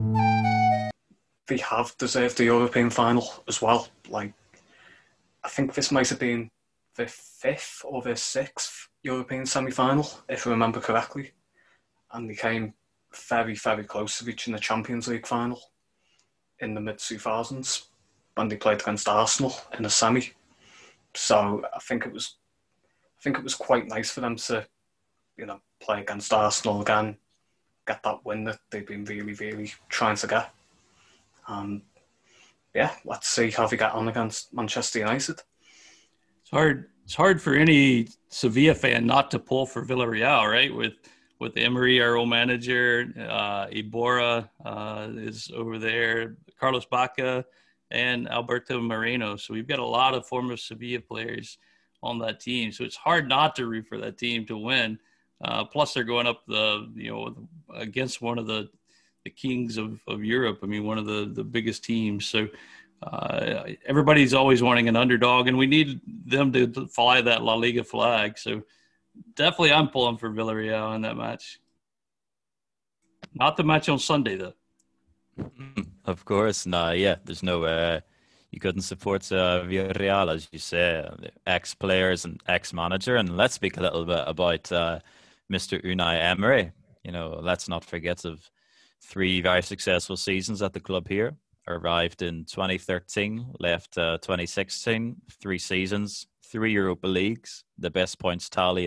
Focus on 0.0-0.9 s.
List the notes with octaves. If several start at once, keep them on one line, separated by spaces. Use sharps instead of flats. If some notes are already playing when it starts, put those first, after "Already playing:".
Already playing: A2
A5
G5
F#5
D#5